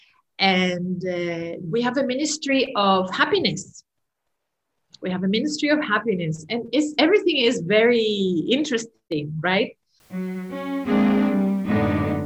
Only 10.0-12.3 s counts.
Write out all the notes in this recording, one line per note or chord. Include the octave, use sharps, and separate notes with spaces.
F#3
C#4
G#3 A#3 C4 D4 G#4
G3
F#2 A2 D3 G#3 B3 D#4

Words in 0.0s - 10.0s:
and uh, we have a ministry of happiness. We have a ministry of happiness, and it's everything is very interesting, right?